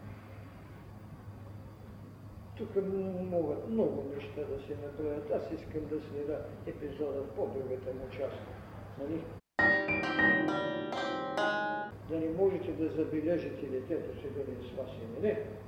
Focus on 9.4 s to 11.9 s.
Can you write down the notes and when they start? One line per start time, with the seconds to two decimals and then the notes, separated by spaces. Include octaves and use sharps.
9.59 G3 A#6
9.88 D7
10.03 C4 G4
10.19 A#6
10.48 G3
10.92 C4 G4
11.37 G#3